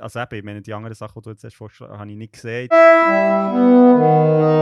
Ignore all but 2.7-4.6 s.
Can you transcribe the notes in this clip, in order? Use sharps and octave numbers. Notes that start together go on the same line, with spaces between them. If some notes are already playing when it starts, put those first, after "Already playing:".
Already playing: E4 E5
G3
B3
D#3
D#4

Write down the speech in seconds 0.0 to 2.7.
also eben, ich meine, die anderen Sachen, die du jetzt hast vorgeschlagen habe ich nicht gesehen in